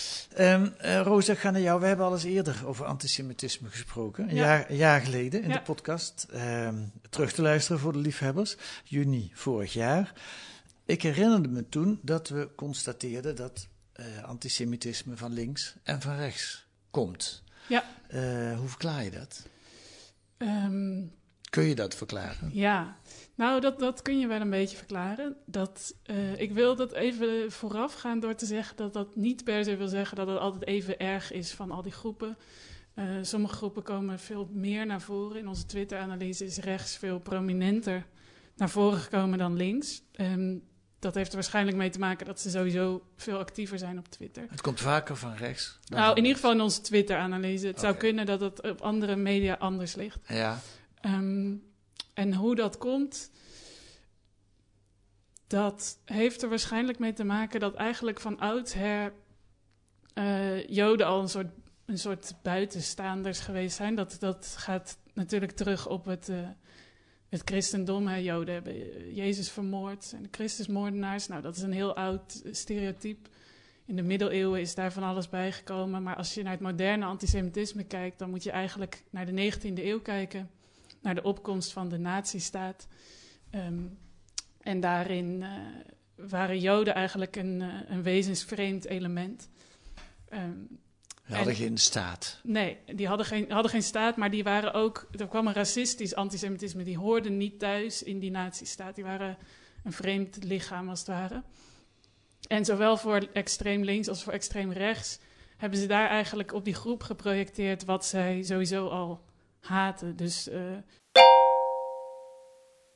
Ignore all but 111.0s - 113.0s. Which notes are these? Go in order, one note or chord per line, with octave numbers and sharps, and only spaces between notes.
C5 F5 G5 A#5